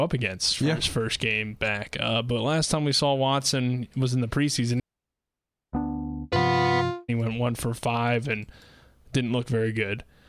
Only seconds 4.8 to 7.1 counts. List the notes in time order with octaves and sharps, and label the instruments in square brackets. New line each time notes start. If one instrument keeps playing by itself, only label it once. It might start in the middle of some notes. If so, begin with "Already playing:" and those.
[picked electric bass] D2 B3 D4
[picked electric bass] G2 C3 F3 [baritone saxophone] F4 [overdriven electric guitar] B4 F#5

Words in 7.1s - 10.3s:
He went one for five and didn't look very good.